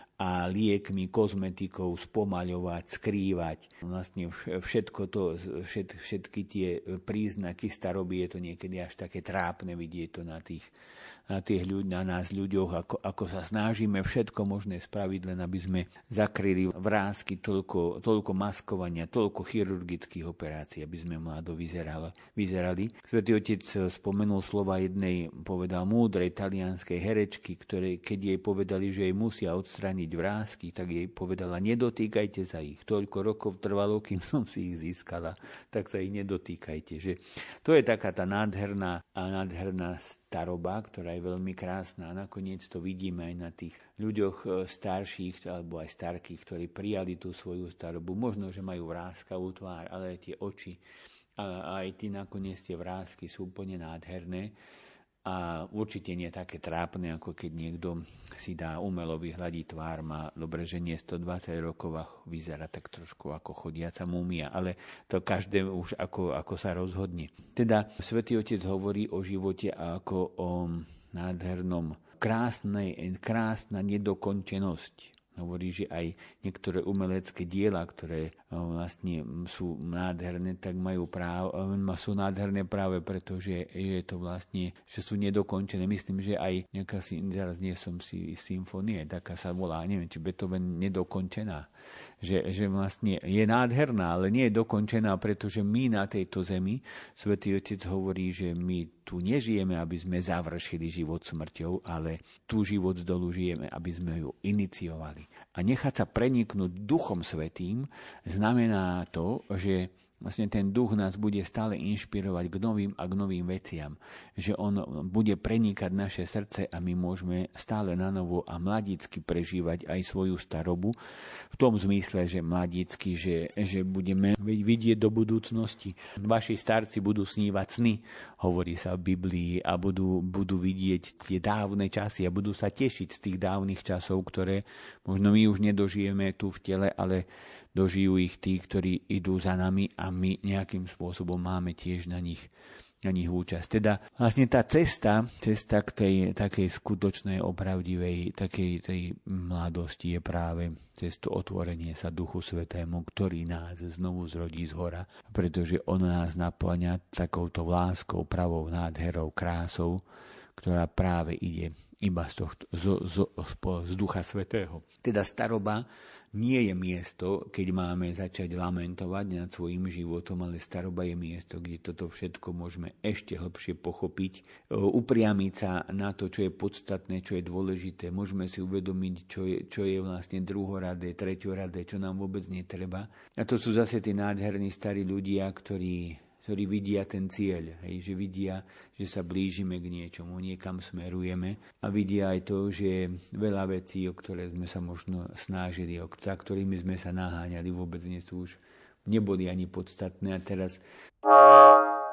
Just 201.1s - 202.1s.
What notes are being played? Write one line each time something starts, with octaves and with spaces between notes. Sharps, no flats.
D#4 G#4 C#5 F5